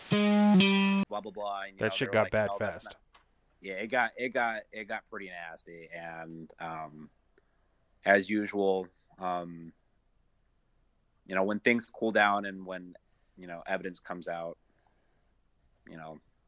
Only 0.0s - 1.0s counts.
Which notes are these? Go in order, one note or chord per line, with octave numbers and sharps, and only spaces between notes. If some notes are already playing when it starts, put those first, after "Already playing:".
G#3
F#3
G3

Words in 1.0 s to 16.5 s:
blah blah blah and, That know, shit got like, bad "No, fast." yeah it got it got it got pretty nasty and um as usual um you know when things cool down and when you know evidence comes out you know